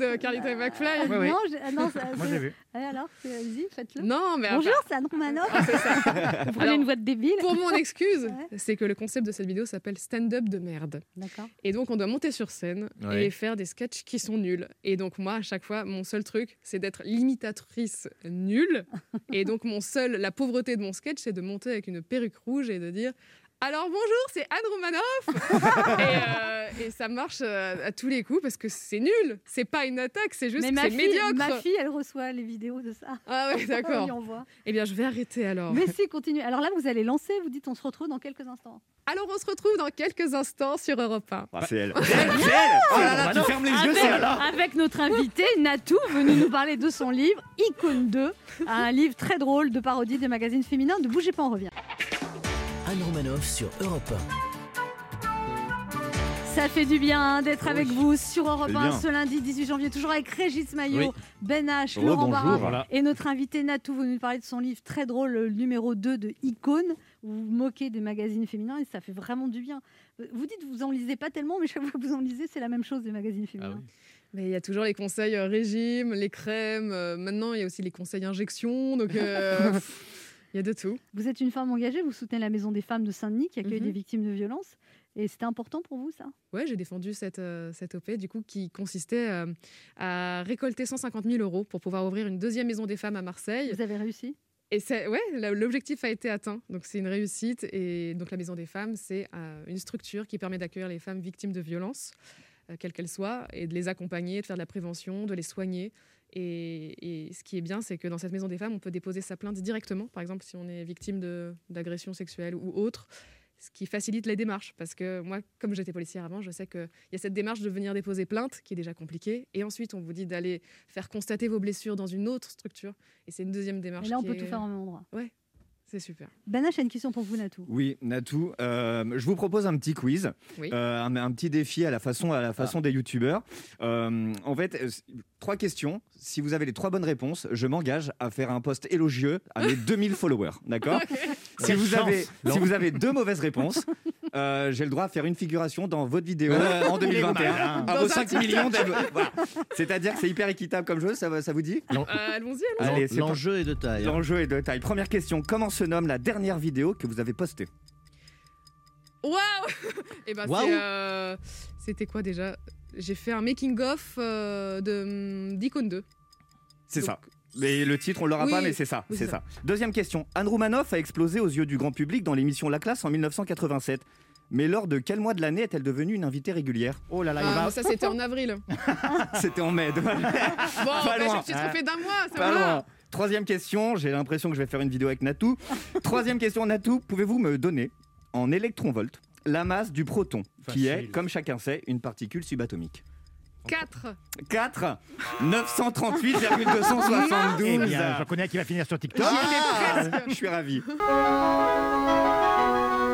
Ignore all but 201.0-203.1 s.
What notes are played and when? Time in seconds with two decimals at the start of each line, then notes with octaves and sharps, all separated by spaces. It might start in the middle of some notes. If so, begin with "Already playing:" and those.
Already playing: G#4
201.08 C#4 C#5
201.24 C#4 F#5
201.41 E4
201.58 G#4
201.66 B4
201.74 C#4
201.91 C#4 C#5
202.07 E4 E5
202.24 G#4 F#5
202.41 F#4 G#5
202.57 B3 B5
202.74 F#4 G#5
202.90 B3 F#5